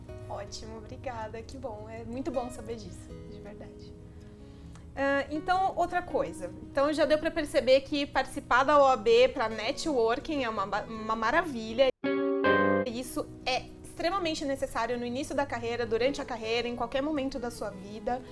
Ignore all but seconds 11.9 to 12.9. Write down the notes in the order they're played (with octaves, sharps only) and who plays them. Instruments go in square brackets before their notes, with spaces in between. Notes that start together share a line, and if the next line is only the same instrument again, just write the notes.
[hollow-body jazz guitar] C#4 C#5 [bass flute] G4
[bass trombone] G2 [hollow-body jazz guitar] G#4 D5 D#5 [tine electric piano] C5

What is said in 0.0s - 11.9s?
Ótimo, obrigada, que bom. É muito bom saber disso, de verdade. Ah, então, outra coisa. Então, já deu para perceber que participar da OAB para networking é uma, uma maravilha.